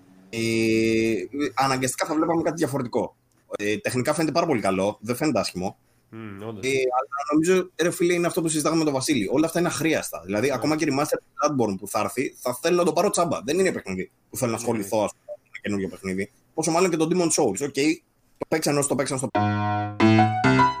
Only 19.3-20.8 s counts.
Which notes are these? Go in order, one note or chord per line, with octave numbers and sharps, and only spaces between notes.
G#2
A2
F#5
C2
B5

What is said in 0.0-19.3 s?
Ε, αναγκαστικά θα βλέπαμε κάτι διαφορετικό. Ε, τεχνικά φαίνεται πάρα πολύ καλό, δεν φαίνεται άσχημο. Mm, όντως. Ε, αλλά νομίζω, ρε φίλε, είναι αυτό που συζητάγαμε με τον Βασίλη. Όλα αυτά είναι αχρείαστα. Δηλαδή, ακόμα και η remaster του Bloodborne που θα έρθει, θα θέλω να το πάρω τσάμπα. Δεν είναι παιχνίδι που θέλω να ασχοληθώ, ας πούμε, με ένα καινούργιο παιχνίδι. Πόσο μάλλον και το Demon Souls. OK, το παίξαν όσο το παίξαν στο